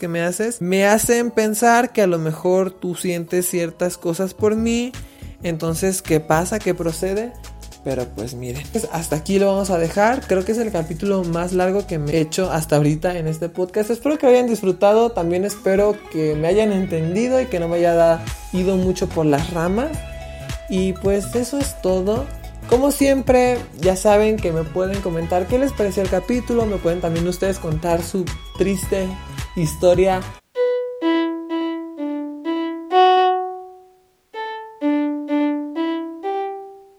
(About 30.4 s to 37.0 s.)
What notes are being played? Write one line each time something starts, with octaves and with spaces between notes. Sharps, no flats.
B4
E4
E4
D4
E4
F#4
A4
D4
D4
E4
G4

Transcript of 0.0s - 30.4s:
que me haces, me hacen pensar que a lo mejor tú sientes ciertas cosas por mí. Entonces, ¿qué pasa? ¿Qué procede? Pero pues miren, pues hasta aquí lo vamos a dejar. Creo que es el capítulo más largo que me he hecho hasta ahorita en este podcast. Espero que hayan disfrutado. También espero que me hayan entendido y que no me haya ido mucho por las ramas. Y pues eso es todo. Como siempre, ya saben que me pueden comentar qué les pareció el capítulo. Me pueden también ustedes contar su triste historia